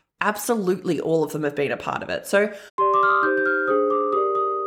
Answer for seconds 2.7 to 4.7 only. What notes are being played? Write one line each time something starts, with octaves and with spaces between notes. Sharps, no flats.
G4 D5 C6
D6
F6
D#6
D#4 G4 C5 G6
G6
F6
D4 G#4 C5 D#6
D6
G4 A#4 D5 D#6
D#6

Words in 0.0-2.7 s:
absolutely all of them have been a part of it. So,